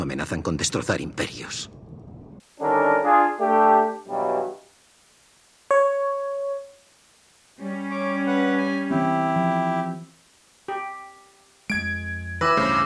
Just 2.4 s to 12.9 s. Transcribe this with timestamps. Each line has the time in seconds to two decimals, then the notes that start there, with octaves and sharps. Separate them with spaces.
2.60 D3 D#3 G3 C#4 D4 A#4
3.04 D4 F4 G#4
3.39 A3 D4 G4
4.07 G2 B2 E3 F#3 G3
5.71 C#5
7.58 G3 C#4
7.91 C#5 D6
8.27 B4 F#5
8.58 G#5
8.91 E3 C4 E4 G4
9.36 F3
10.68 G4
11.70 F2 G#3 G#6 D7
12.41 E3 E4 B4 D6 E6 A#6
12.57 D1 G2 C#3 A3 C5